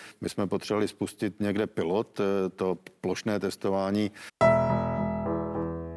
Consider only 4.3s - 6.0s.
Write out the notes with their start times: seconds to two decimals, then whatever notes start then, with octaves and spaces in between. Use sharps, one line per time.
4.41 E1 E5
4.69 E1
4.97 E1
5.26 E2
5.55 E2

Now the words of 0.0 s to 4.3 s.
my jsme potřebovali spustit někde pilot. E, to plošné testování